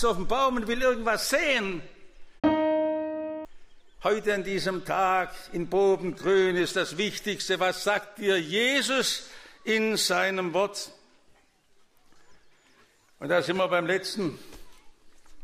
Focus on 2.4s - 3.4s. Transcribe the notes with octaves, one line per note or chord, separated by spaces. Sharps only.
D#4 D#5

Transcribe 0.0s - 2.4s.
auf dem Baum und will irgendwas sehen.